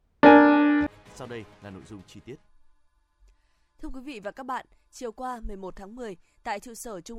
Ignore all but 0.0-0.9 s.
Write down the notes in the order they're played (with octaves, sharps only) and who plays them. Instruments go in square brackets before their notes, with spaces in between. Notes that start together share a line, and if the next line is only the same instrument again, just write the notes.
[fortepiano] D4 A#4 G#5